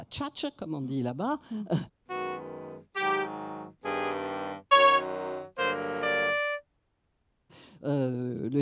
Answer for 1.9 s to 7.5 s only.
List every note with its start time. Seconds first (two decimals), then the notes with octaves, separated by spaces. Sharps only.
2.08 F#2 D#3 G#3 B3 F#4
2.96 G#2 D#3 F#3 G4
3.84 G2 D#3 G3 B3 G#4
4.72 F#2 D#3 F#3 C#5
5.59 G2 D3 F#3 A#3 C5
6.03 D5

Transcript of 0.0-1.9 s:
tchatch comme on dit là-bas mm.